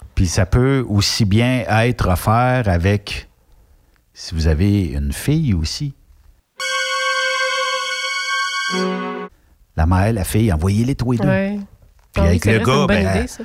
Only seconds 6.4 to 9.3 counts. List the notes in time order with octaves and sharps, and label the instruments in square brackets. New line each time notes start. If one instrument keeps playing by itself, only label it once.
[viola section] C5 [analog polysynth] C#6 F#6 G6
[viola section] F#3 B3 G#4